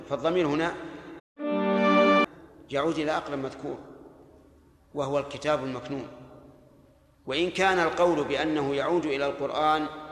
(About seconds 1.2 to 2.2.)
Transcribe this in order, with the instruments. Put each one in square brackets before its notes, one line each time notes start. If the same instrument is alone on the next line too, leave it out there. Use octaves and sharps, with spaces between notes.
[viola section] G3 A#3 D4
D5